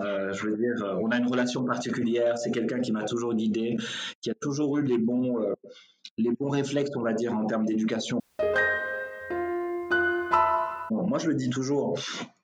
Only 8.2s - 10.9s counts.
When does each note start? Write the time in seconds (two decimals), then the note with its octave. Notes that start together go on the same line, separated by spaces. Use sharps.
8.39 G#4 D#5
8.54 C5 G6 A#6
9.30 F4
9.90 F4 F#6
10.31 E5 A5 B5 C6 E6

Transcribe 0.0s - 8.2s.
Euh, je veux dire, euh, on a une relation particulière. C'est quelqu'un qui m'a toujours guidé, qui a toujours eu les bons, euh, les bons réflexes, on va dire, en termes d'éducation.